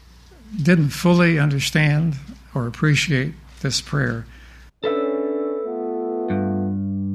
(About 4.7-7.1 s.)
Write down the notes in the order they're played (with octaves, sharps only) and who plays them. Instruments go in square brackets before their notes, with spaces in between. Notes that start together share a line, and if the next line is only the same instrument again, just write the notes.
[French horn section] C#4 D4 [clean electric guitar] A4 B4 E5
[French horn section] A3 B3 F4
[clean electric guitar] G2